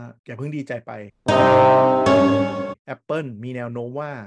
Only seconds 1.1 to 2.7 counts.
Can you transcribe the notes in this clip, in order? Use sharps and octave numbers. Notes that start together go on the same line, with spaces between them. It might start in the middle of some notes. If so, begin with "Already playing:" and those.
C3 D#4
C#4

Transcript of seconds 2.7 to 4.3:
Apple มีแนวโน้มว่า